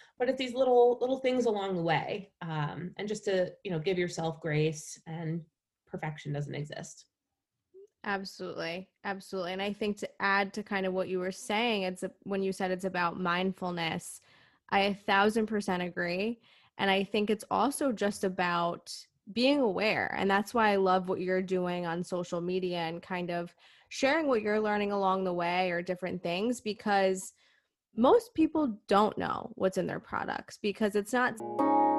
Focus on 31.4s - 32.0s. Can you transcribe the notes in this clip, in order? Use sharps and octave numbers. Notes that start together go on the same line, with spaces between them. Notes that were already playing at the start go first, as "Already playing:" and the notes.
Already playing: A#2 G#3
C#4 D#4